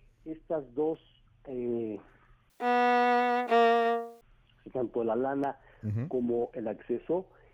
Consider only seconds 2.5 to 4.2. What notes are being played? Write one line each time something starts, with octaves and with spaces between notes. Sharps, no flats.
B3
A#3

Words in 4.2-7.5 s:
tanto la lana como el acceso,